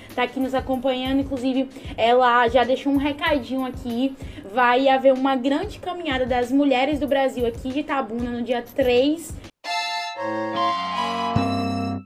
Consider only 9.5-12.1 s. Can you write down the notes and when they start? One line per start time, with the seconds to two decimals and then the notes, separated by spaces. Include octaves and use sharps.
9.64 F5 A5 E6
10.17 A2 C5 C#5 A#5
10.55 F#2 F5 C6
10.95 A#3 G#5 B5
11.35 G2 C4 E6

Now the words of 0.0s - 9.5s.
tá aqui nos acompanhando. Inclusive, ela já deixou um recadinho aqui. Vai haver uma grande caminhada das mulheres do Brasil aqui de Itabuna no dia 3